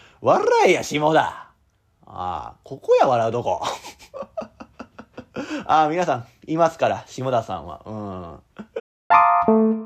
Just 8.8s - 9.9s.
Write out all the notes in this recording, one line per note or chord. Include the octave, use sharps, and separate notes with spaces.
F5 A5 A#5 C6 D6 D#6
A3